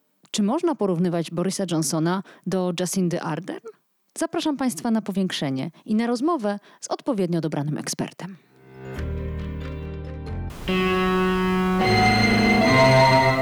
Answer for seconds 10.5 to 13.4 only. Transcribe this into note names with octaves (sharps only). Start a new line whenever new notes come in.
F#3
A1 G#3 A#3 F#5 C7
C3 E5 A#5 C7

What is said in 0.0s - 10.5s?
Czy można porównywać Borisa Johnsona do Jacindy Ardern? Zapraszam Państwa na powiększenie i na rozmowę z odpowiednio dobranym ekspertem.